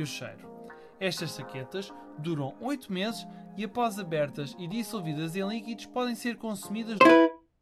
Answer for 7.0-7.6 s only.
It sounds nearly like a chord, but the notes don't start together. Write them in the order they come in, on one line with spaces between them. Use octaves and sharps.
C5 E4 B4